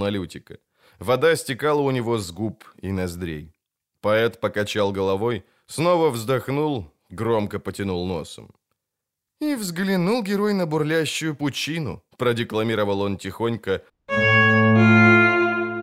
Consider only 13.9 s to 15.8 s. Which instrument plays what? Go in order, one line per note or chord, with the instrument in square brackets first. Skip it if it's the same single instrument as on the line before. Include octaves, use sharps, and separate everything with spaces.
[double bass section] A2 [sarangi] C#5
[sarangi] F4